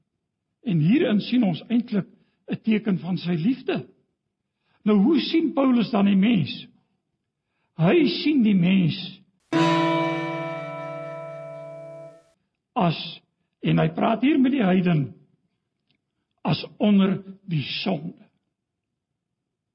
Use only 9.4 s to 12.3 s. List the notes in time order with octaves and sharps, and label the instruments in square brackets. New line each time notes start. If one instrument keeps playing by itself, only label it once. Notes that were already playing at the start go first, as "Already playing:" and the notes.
[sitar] D3 E3 B4 [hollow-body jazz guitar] E4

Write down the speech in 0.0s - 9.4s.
En hierin sien ons eintlik 'n teken van sy liefde. Nou hoe sien Paulus dan die mens? Hy sien die mens